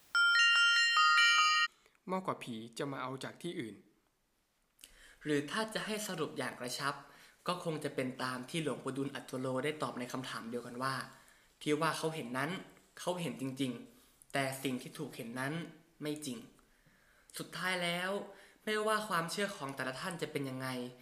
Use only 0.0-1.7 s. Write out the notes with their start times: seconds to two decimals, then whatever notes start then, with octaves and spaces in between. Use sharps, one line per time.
0.15 F6
0.35 A#6 F7
0.56 F6
0.76 A#6 F7
0.97 D#6
1.17 A#6 D7 F#7
1.38 D#6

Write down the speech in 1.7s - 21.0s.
มากกว่าผีจะมาเอาจากที่อื่นหรือถ้าจะให้สรุปอย่างกระชับก็คงจะเป็นตามที่หลวงปู่ดุลอัตโลได้ตอบในคำถามเดียวกันว่าที่ว่าเขาเห็นนั้นเขาเห็นจริงๆ แต่สิ่งที่ถูกเห็นนั้นไม่จริงสุดท้ายแล้วไม่ว่าความเชื่อของแต่ละท่านจะเป็นยังไง